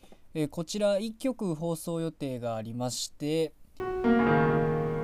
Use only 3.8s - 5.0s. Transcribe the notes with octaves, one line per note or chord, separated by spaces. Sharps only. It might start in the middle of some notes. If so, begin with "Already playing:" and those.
Already playing: F#4
A#3
C#3
D#3
D#3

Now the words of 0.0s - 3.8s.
えこちら1曲放送予定がありまして